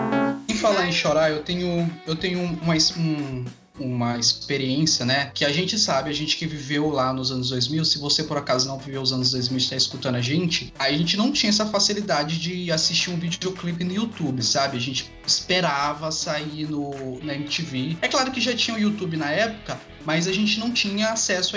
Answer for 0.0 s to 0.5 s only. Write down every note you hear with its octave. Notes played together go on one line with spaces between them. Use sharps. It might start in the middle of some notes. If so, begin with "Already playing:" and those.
Already playing: C#2 C3 A3
C#4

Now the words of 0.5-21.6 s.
Em, em falar em chorar, eu tenho, eu tenho uma, es- um- uma experiência, né? Que a gente sabe, a gente que viveu lá nos anos 2000, se você por acaso não viveu os anos 2000 e está escutando a gente, a gente não tinha essa facilidade de assistir um videoclipe no YouTube, sabe? A gente esperava sair no, na MTV. É claro que já tinha o YouTube na época, mas a gente não tinha acesso